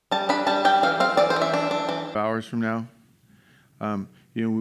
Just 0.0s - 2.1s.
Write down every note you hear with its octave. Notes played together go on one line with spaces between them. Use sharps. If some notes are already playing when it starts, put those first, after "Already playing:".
G3 A5
D4 B5
G3 A5
G3 G5
E3 F5
C4 F5
E3 D5
C5
E3
E5
D4
D4
E3